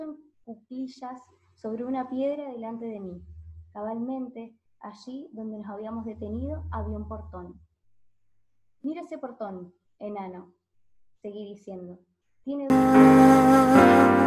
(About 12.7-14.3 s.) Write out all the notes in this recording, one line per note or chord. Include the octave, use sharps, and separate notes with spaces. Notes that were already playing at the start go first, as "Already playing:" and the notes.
Already playing: F2 D#3 G#3 C4
F2 D#3 G#3
G2 G3 A#3 F4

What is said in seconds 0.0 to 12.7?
en cuclillas sobre una piedra delante de mí. Cabalmente, allí donde nos habíamos detenido, había un portón. Mira ese portón, enano, seguí diciendo. Tiene